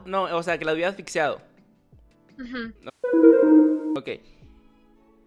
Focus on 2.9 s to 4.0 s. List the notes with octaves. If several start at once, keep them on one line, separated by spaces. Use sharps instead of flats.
B4
E4
A#4
C5
D#4